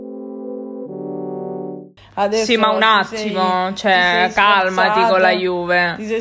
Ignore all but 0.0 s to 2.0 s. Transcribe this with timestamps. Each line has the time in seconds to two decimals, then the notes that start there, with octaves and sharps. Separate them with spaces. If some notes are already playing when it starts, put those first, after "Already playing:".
Already playing: A3 C4 G4 B4
0.86 D3 F#3 B3 D4 G4